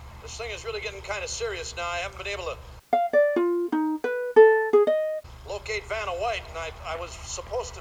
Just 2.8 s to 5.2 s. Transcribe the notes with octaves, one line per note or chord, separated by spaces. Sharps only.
F5
D5
F4
D#4
B4
A4
G#4
D#5